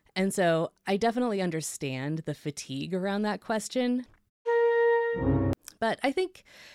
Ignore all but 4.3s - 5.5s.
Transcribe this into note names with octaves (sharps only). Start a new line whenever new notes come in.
A#4
C2 G2 C#3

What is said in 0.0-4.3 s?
And so I definitely understand the fatigue around that question.